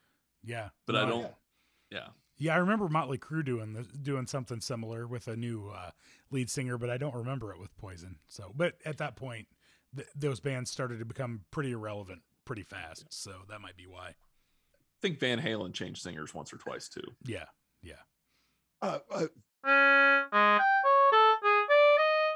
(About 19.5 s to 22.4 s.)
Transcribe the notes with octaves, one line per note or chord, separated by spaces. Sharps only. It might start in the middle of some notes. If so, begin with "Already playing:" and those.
C#4
G#3
G5
C#5
A4
G#4
D5
D#5